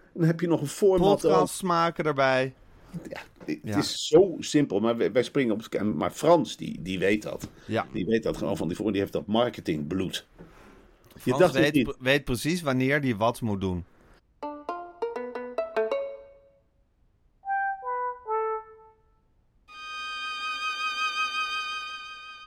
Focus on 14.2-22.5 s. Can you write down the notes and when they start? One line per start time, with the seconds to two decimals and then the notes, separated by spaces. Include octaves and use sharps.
14.43 D4
14.69 F4
15.02 A#4
15.16 B3
15.35 B3
15.58 E5
15.76 A3
15.91 C#5
17.46 G5
17.84 B4
18.27 A4
19.74 D#6 G6